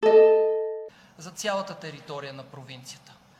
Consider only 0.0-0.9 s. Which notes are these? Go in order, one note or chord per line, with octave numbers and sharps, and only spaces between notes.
A4 D#5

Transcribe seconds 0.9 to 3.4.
за цялата територия на провинцията.